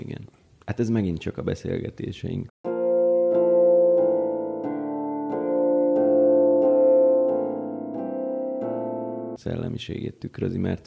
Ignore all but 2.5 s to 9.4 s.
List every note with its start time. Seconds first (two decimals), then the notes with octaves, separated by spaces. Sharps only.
2.64 F3 A#3 F4
3.31 F3 A#3 E4 A4
3.97 A2 E3 A#3 D4
4.63 D3 A3 D4 G4
5.30 D3 F3 A#3 D4
5.96 A2 F3 A3
6.62 A2 F3 C4 F4
7.28 A2 E3 A#3
7.94 E3 G3 C4 G4
8.61 A#2 A3 E4 A4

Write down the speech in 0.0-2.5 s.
Igen. Hát ez megint csak a beszélgetéseink